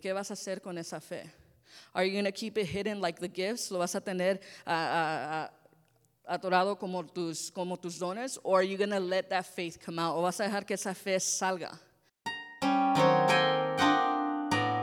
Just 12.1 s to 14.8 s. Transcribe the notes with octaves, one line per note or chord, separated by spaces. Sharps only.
A#5
G3 C#4
D#3 F#3 C4 C#5
A#3 A4 A#4 G5 G#5 C6
D4 F4 D#5 F#5 G5
A2 B3 D5 A#5